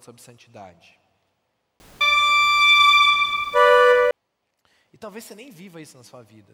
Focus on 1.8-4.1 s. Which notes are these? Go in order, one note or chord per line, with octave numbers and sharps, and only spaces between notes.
D6
B4 D5